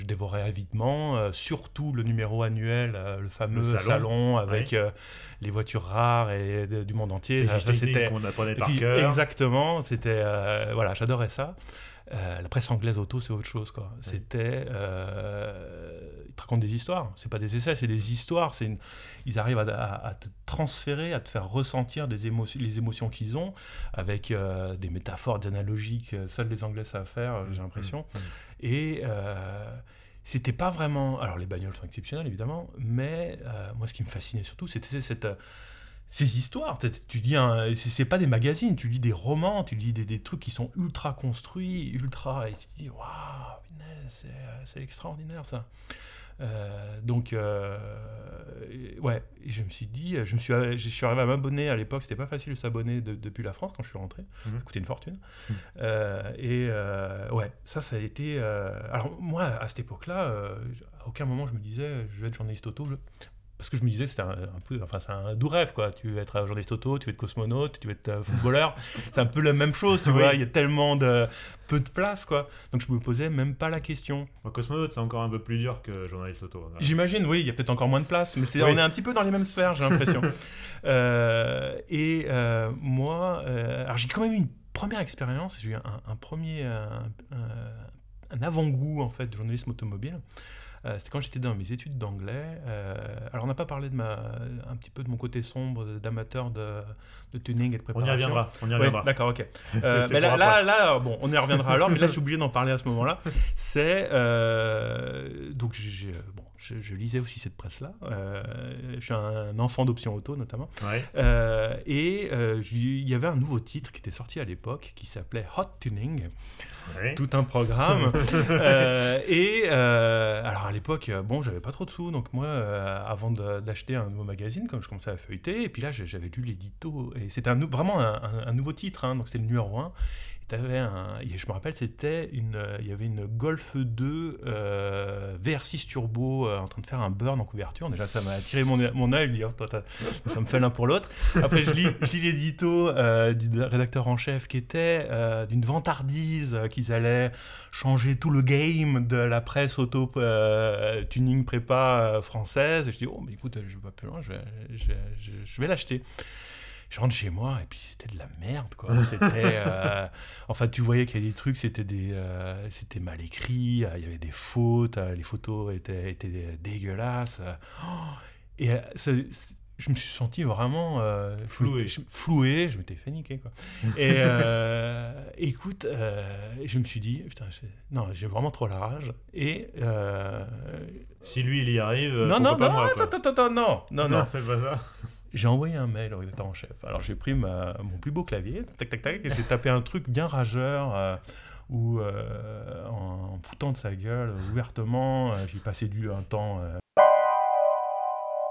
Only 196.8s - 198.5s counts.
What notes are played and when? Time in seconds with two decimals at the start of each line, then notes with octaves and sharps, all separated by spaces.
196.97 D5 D#5 F#5 G5 B5 C6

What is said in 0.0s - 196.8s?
je dévorais avidement, surtout le numéro annuel, le fameux salon. avec les voitures rares et du monde entier. c'était qu'on apprenait par cœur. Exactement, c'était euh, voilà, j'adorais ça. Euh, la presse anglaise auto, c'est autre chose quoi. C'était, euh, ils te racontent des histoires. C'est pas des essais, c'est des histoires. C'est ils arrivent à, te transférer, à te faire ressentir des émotions, les émotions qu'ils ont, avec des métaphores, des analogies que seuls les Anglais savent faire. J'ai mmh, l'impression. Mmh, mmh. Et c'était pas vraiment. Alors les bagnoles sont exceptionnelles évidemment, mais moi ce qui me fascinait surtout, c'était cette ces histoires. Tu lis c'est pas des magazines, tu lis des romans, tu lis des, trucs qui sont ultra construits, ultra, et tu te dis waouh, c'est extraordinaire ça. Euh, donc, euh, ouais, et je me suis dit, je me suis, je suis arrivé à m'abonner à l'époque, c'était pas facile de s'abonner depuis la France quand je suis rentré, mhm. ça coûtait une fortune. Mhm. Euh, et ouais, ça, ça a été. alors, moi, à cette époque-là, à aucun moment je me disais, je vais être journaliste auto. Parce que je me disais, c'était un, peu, enfin, c'est un doux rêve, quoi. Tu veux être journaliste auto, tu veux être cosmonaute, tu veux être euh, footballeur. c'est un peu la même chose, tu vois. Il y a tellement de peu de place, quoi. Donc je me posais même pas la question. cosmonaute, c'est encore un peu plus dur que journaliste auto. J'imagine, oui. Il y a peut-être encore moins de place, mais on est un petit peu dans les mêmes sphères, j'ai l'impression. Euh, et euh, moi, alors j'ai quand même eu une première expérience. J'ai eu un, premier, un, un avant-goût en fait de journalisme automobile. Euh, c'était quand j'étais dans mes études d'anglais. Euh, alors, on n'a pas parlé de ma, un petit peu de mon côté sombre d'amateur de, de, tuning et de préparation. On y reviendra. On y reviendra. D'accord, ok. Euh, mais là, là, là, bon, on y reviendra alors, mais là, je suis obligé d'en parler à ce moment-là. C'est. donc, bon, je, lisais aussi cette presse-là. je suis un enfant d'option auto, notamment. et il y avait un nouveau titre qui était sorti à l'époque qui s'appelait Hot Tuning. Tout un programme. et alors, à l'époque, bon, j'avais pas trop de sous, donc moi, avant d'acheter un nouveau magazine, comme je commençais à feuilleter, et puis là, j'avais lu l'édito, et c'était vraiment un, nouveau titre, hein, donc c'était le numéro 1, T'avais un, je me rappelle, c'était une, il y avait une Golf 2 euh, VR6 turbo euh, en train de faire un burn en couverture. Déjà, ça m'a attiré mon, œil. Oh, ça me fait l'un pour l'autre. Après, je lis, je l'édito euh, du rédacteur en chef qui était euh, d'une vantardise qu'ils allaient changer tout le game de la presse auto tuning prépa française. Et je dis, oh, mais écoute, je vais pas plus loin, je je, je vais l'acheter je rentre chez moi et puis c'était de la merde quoi. C'était euh, enfin tu voyais qu'il y avait des trucs c'était des euh, c'était mal écrit euh, il y avait des fautes les photos étaient étaient dégueulasses. Et je me suis senti vraiment floué. floué je m'étais fait niquer quoi. Et écoute je me suis dit putain non j'ai vraiment trop la rage et si lui il y arrive non non non, non, non non non non. c'est pas ça j'ai envoyé un mail au rédacteur en chef. Alors j'ai pris ma, mon plus beau clavier, tac tac tac, et j'ai tapé un truc bien rageur, euh, où euh, en, foutant de sa gueule ouvertement, euh, j'ai passé du un temps